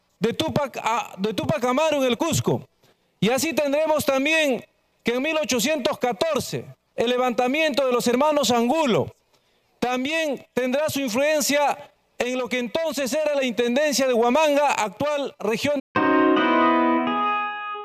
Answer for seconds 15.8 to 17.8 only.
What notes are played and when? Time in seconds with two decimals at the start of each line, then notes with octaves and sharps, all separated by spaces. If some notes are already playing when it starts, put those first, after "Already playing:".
15.96 C#4 D#4 F#4 C5
16.36 B3 E4 C5 D#5 F#5
17.07 G#4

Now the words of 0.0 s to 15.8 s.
de Tupac, de Tupac Amaru en el Cusco. Y así tendremos también que en 1814 el levantamiento de los hermanos Angulo, también tendrá su influencia en lo que entonces era la Intendencia de Huamanga, actual región